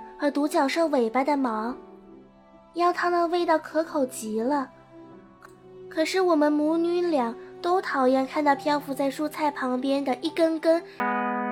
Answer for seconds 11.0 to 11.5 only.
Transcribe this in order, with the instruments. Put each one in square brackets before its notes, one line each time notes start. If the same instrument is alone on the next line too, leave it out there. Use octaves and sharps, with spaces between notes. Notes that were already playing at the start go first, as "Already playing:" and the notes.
Already playing: [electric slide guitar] G#3 B3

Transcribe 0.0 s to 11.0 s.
和独角兽尾巴的毛，药汤的味道可口极了。可是我们母女俩都讨厌看到漂浮在蔬菜旁边的一根根